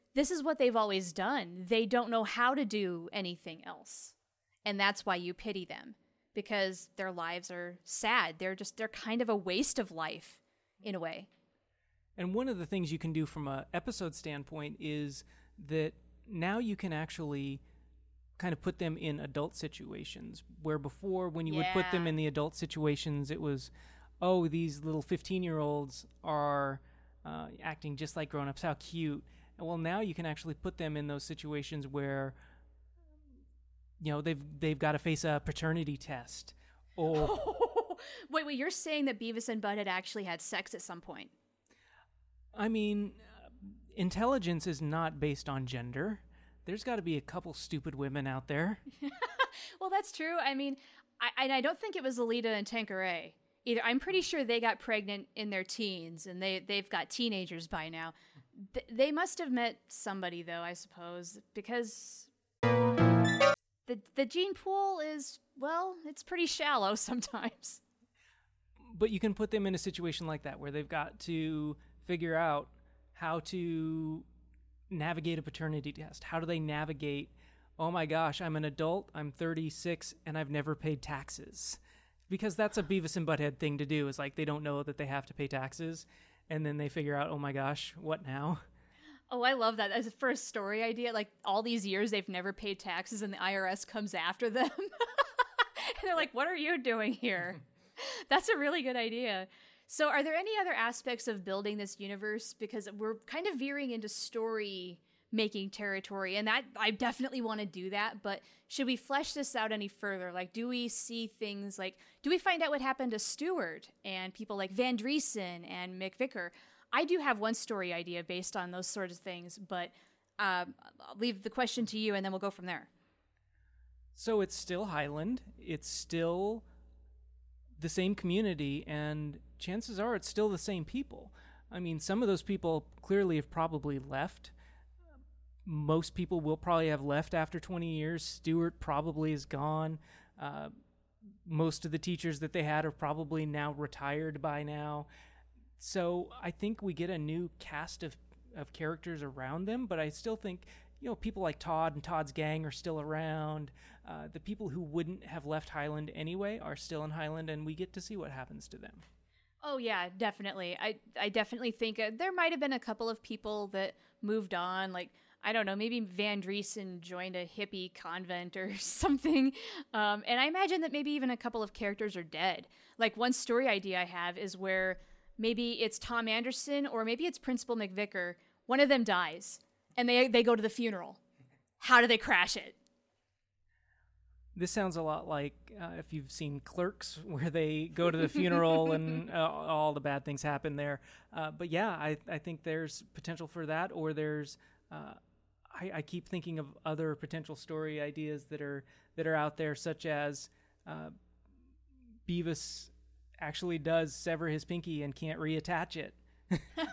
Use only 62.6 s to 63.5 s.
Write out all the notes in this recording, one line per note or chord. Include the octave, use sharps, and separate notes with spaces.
A#2 A#3 B3 B4
A#2 F3 E4
A6 B6
C#5 D5 G5 D#6 F6 B6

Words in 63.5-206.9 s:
the the gene pool is well, it's pretty shallow sometimes. But you can put them in a situation like that where they've got to figure out how to navigate a paternity test. How do they navigate, oh my gosh, I'm an adult, I'm 36, and I've never paid taxes? Because that's a Beavis and Butthead thing to do, is like they don't know that they have to pay taxes. And then they figure out, oh my gosh, what now? Oh, I love that as a first story idea. Like all these years, they've never paid taxes, and the IRS comes after them. and they're like, "What are you doing here?" That's a really good idea. So, are there any other aspects of building this universe? Because we're kind of veering into story making territory, and that I definitely want to do that. But should we flesh this out any further? Like, do we see things like, do we find out what happened to Stewart and people like Van Driessen and McVicker? I do have one story idea based on those sorts of things, but um, I'll leave the question to you, and then we'll go from there. So it's still Highland. It's still the same community, and chances are it's still the same people. I mean, some of those people clearly have probably left. Most people will probably have left after 20 years. Stewart probably is gone. Uh, most of the teachers that they had are probably now retired by now. So I think we get a new cast of of characters around them, but I still think you know people like Todd and Todd's gang are still around. Uh, the people who wouldn't have left Highland anyway are still in Highland, and we get to see what happens to them. Oh yeah, definitely. I I definitely think uh, there might have been a couple of people that moved on, like I don't know, maybe Van Driessen joined a hippie convent or something. Um, and I imagine that maybe even a couple of characters are dead. Like one story idea I have is where maybe it's Tom Anderson or maybe it's Principal McVicker. One of them dies, and they they go to the funeral. How do they crash it? This sounds a lot like uh, if you've seen Clerks, where they go to the funeral and uh, all the bad things happen there. Uh, but yeah, I, I think there's potential for that, or there's. Uh, I, I, keep thinking of other potential story ideas that are that are out there, such as uh, Beavis actually does sever his pinky and can't reattach it.